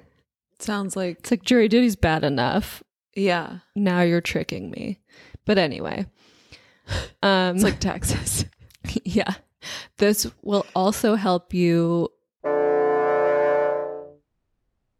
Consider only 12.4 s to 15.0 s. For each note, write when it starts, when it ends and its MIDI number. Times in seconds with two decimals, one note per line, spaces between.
12.44 14.13 41
12.44 14.13 50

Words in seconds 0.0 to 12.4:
Sounds like it's like jury duty's bad enough. yeah. Now you're tricking me. But anyway, um, It's like taxes. yeah. This will also help you